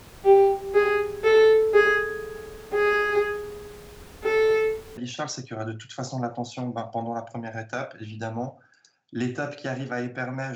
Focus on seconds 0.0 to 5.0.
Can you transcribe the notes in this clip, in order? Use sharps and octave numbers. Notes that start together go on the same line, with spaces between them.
G4
G#4
A4
G#4
G#4
A4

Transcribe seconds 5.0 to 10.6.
dit Charles, c'est qu'il y aura de toute façon de la tension ben, pendant la première étape, évidemment. L'étape qui arrive à Épernay,